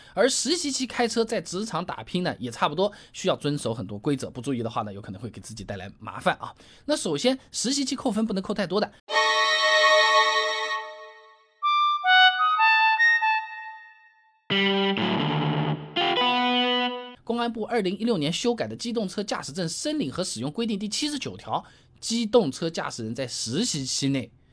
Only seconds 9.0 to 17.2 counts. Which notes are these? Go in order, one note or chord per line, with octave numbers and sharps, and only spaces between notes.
A4 D#5 C#6 A#6 B6
D6
F#5
D#6
A5
A#6
A5
G3
A2 F#3
D#2 D3
F4 G4
B3 B4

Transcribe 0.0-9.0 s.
而实习期开车在职场打拼呢，也差不多需要遵守很多规则，不注意的话呢，有可能会给自己带来麻烦啊。那首先，实习期扣分不能扣太多的。